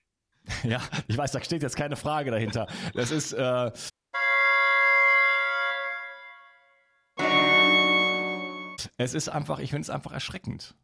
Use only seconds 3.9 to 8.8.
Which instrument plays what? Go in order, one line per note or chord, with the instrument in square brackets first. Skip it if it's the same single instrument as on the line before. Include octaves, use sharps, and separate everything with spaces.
[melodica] C#5 F5 B5
[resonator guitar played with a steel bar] F#3 D4 D#4 [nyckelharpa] C#6